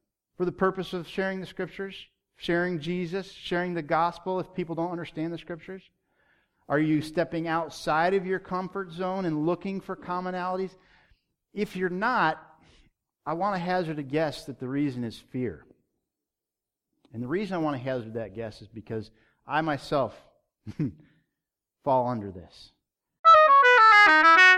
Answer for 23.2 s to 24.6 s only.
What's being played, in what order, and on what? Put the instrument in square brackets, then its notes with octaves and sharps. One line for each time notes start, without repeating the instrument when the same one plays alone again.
[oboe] E5
D#5
C#5
B4
A4
G#4
D#4
E4
F#4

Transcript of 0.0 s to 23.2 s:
for the purpose of sharing the scriptures, sharing Jesus, sharing the gospel if people don't understand the scriptures? Are you stepping outside of your comfort zone and looking for commonalities? If you're not, I want to hazard a guess that the reason is fear. And the reason I want to hazard that guess is because I myself fall under this.